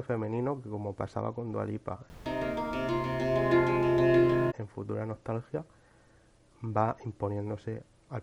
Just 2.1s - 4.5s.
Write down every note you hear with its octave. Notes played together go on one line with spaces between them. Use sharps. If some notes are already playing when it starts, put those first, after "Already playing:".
C3 D#4
A#3
A#3
C3
C3 F4
C3
C3
G#3
F3 F4
G#3
C3
C3
D#3 F4
G#3